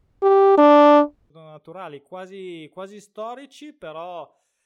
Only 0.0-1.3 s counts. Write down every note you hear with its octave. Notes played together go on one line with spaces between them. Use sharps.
G4
D4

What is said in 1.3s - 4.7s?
naturali, quasi, quasi storici, però